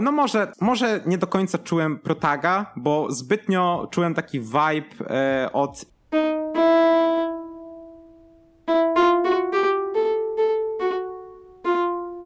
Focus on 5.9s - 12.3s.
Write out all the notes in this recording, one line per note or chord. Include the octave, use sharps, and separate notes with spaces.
D#4
E4
E4
F4
F#4
G4
A4
A4
F#4
F4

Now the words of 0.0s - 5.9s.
No może, może nie do końca czułem Protaga, bo zbytnio czułem taki vibe e, od